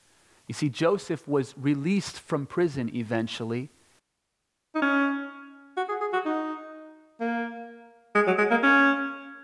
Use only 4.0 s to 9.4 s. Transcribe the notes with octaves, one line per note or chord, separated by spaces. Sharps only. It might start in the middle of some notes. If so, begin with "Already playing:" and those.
D#4
C#4
F#4
G#4
G#4
F#4
D#4
A#3
G#3
F#3
G#3
A#3
C#4